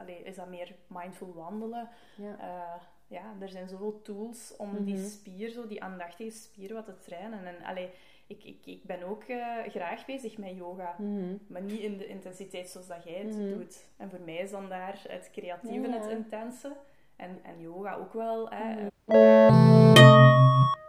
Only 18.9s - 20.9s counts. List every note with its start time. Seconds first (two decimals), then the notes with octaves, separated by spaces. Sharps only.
19.11 A3 C#5 E5
19.49 C3 E3
19.96 C3 D#5 C#6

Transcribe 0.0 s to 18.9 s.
Allee, is dat meer mindful wandelen? Ja. Eh, ja, er zijn zoveel tools om die Mhm. spier, zo die aandachtige spier wat te trainen. En allee, ik, ik, ik ben ook eh, graag bezig met yoga. Mhm. Maar niet in de intensiteit zoals dat jij het Mhm. doet. En voor mij is dan daar het creatieve, Ja. het intense. En, en yoga ook wel, hè, Mhm.